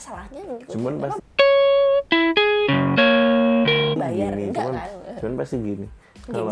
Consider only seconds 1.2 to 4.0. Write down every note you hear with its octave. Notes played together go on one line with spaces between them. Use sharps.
C#5
E4
G#4
F#2 C#3
A#3 C#5
D2 A#4